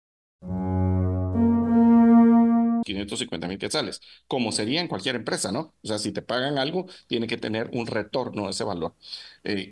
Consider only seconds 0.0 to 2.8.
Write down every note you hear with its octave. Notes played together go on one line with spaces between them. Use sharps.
F#2
A#3
A#3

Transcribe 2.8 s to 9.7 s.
550 mil quetzales, como sería en cualquier empresa, ¿no? O sea, si te pagan algo, tiene que tener un retorno de ese valor. Eh,